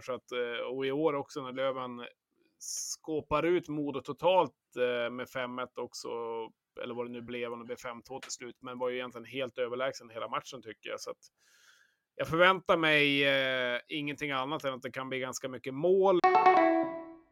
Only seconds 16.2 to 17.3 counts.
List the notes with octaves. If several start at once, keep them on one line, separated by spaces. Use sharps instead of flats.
F#4
A4
F#4
E4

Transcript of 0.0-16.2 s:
Så att, eh, och i år också när Löven skåpar ut Modo totalt eh, med 5-1 också, eller vad det nu blev, om det blev 5-2 till slut, men var ju egentligen helt överlägsen hela matchen tycker jag. Så att, jag förväntar mig eh, ingenting annat än att det kan bli ganska mycket mål.